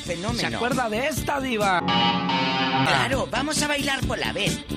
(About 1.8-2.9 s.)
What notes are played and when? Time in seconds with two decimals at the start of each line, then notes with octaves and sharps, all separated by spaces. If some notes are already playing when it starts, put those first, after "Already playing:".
Already playing: F2 C#3 F#3 B3
1.88 A#2
2.29 C3